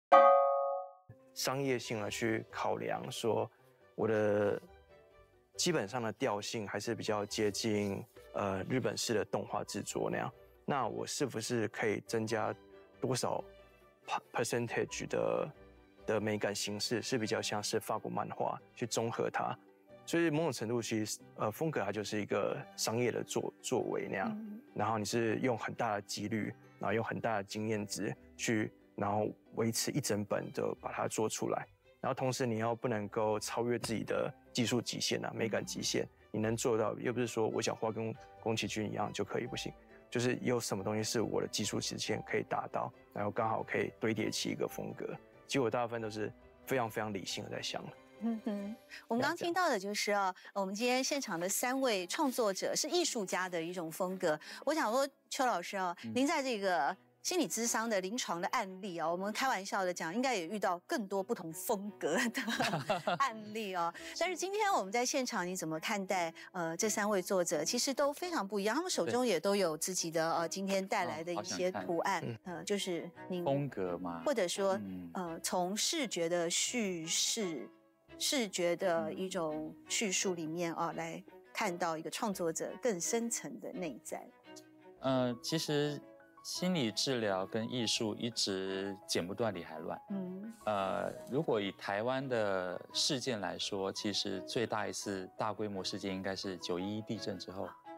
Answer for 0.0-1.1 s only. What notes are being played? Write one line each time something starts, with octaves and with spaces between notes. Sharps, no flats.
C#5 F5 F#5 G#5 C#6 D#6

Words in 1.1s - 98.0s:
商业性的去考量，说我的基本上的调性还是比较接近呃日本式的动画制作那样。那我是不是可以增加多少 percentage 的？的美感形式是比较像是法国漫画去综合它，所以某种程度其实呃风格它就是一个商业的作作为那样，然后你是用很大的几率，然后用很大的经验值去，然后维持一整本的把它做出来，然后同时你要不能够超越自己的技术极限啊，美感极限，你能做到，又不是说我想画跟宫崎骏一样就可以，不行，就是有什么东西是我的技术极限可以达到，然后刚好可以堆叠起一个风格。其实我大部分都是非常非常理性的在想。嗯哼，我们刚听到的就是啊，我们今天现场的三位创作者是艺术家的一种风格。我想说，邱老师啊，您在这个。心理咨商的临床的案例啊，我们开玩笑的讲，应该也遇到更多不同风格的 案例哦。但是今天我们在现场，你怎么看待？呃，这三位作者其实都非常不一样，他们手中也都有自己的呃今天带来的一些图案，呃，就是您风格嘛，或者说呃从视觉的叙事、视觉的一种叙述里面啊，来看到一个创作者更深层的内在。呃，其实。心理治疗跟艺术一直剪不断理还乱。嗯，呃，如果以台湾的事件来说，其实最大一次大规模事件应该是九一一地震之后，